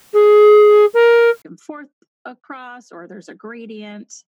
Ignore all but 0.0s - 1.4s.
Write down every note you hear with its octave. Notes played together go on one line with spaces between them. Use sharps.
G#4
A#4